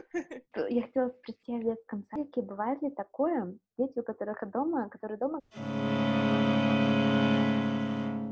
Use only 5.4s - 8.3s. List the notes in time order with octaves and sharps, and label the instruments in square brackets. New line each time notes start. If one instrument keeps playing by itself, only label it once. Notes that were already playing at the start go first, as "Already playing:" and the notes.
[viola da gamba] G#2 C#3 A3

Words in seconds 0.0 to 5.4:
Я хотела спросить в детском садике, бывает ли такое, дети, у которых дома, которые дома